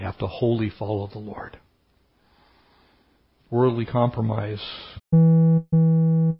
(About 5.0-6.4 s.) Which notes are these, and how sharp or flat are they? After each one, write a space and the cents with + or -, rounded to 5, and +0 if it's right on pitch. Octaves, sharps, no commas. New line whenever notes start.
E3 -15
E3 -25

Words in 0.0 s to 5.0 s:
have to wholly follow the Lord. Worldly compromise